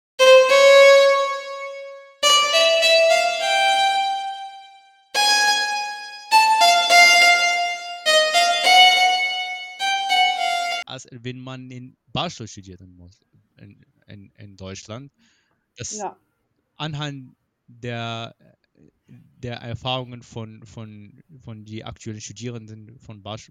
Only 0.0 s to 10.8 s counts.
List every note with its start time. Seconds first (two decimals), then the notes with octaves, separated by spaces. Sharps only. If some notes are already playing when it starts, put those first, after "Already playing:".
0.19 C5
0.49 C#5
2.23 D5
2.53 E5
2.82 E5
3.10 F5
3.41 G5
5.15 G#5
6.32 A5
6.61 F5
6.90 F5
8.06 D#5
8.34 F5
8.64 F#5
9.80 G5
10.10 F#5
10.39 F5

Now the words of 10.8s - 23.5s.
als wenn man in Bachelor studiert in, in, in, Deutschland. Das ja, anhand der, der Erfahrungen von, von, von die aktuellen Studierenden, von Bach-